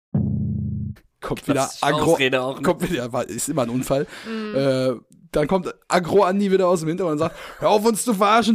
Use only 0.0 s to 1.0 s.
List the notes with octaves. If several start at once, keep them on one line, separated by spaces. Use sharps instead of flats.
F2 A2 C#3 G#3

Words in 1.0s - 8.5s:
kommt wieder Agro. Auch, ne? Kommt wieder, war- ist immer ein Unfall. Äh, dann kommt Agro Andi wieder aus dem Hintergrund und sagt, hör auf uns zu verarschen,